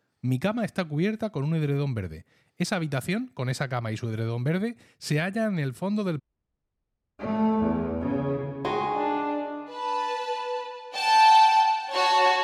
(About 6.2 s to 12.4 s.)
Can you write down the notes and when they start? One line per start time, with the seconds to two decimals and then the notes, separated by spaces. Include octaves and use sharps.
7.19 A3
7.62 E2
8.01 C#3
8.65 D#3 G#3 F#4 G#4
8.96 D4
9.69 B4 A5
10.93 F#5 G5 A5
11.89 F#4 C#5 A5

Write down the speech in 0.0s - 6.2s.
Mi cama está cubierta con un edredón verde. Esa habitación, con esa cama y su edredón verde, se halla en el fondo del